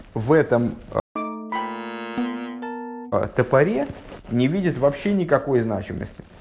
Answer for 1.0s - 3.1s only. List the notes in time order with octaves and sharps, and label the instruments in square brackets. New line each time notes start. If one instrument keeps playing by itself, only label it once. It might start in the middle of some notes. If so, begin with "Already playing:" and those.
[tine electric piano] A3 [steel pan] D#4 D6
[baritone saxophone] A#2 [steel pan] G5 B5
[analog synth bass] B3
[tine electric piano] A#4 A5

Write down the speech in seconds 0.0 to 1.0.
в этом